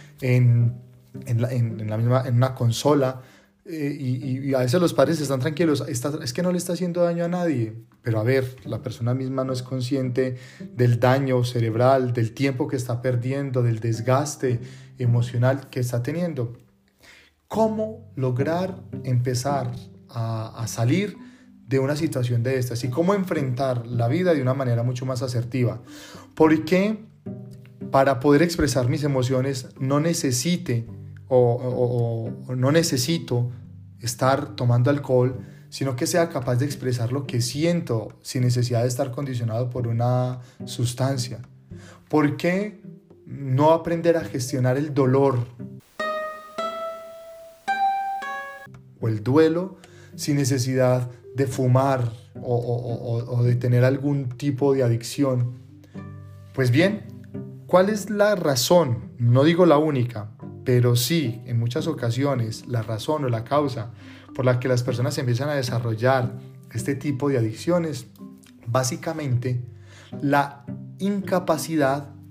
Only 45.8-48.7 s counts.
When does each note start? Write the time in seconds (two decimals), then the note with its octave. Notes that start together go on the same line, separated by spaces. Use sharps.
46.00 D#5
46.58 E5
47.68 G5
48.22 C#5